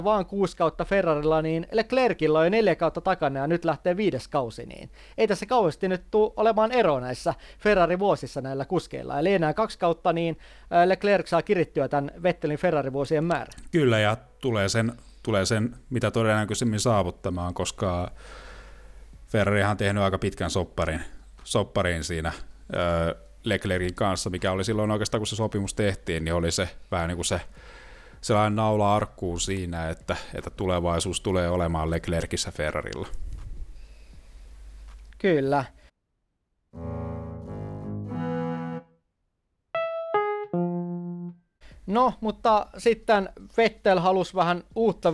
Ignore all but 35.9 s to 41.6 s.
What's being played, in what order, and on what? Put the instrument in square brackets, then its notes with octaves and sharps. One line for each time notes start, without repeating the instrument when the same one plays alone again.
[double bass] E2 A2
G#1 G#2
E3 B3
[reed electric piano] E5
G#4
F3